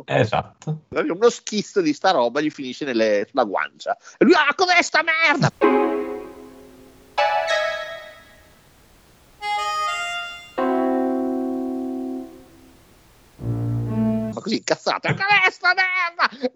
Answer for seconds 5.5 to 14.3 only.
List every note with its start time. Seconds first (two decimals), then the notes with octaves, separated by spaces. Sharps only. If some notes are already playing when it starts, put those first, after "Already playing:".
5.61 C4 E4 F#4 G#4 C5 C#5
7.18 D5 E5 F#5 G#5 A5 B5
7.47 D#5 E5 G#6 A#6 B6 C#7
9.42 G#4
9.58 D#5
9.87 F5
10.58 C4 E4 F#4 C5
13.39 A#1
13.87 A3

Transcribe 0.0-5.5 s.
Esatto. Uno schizzo di sta roba gli finisce nelle, sulla guancia. E lui, ah, cos'è sta merda?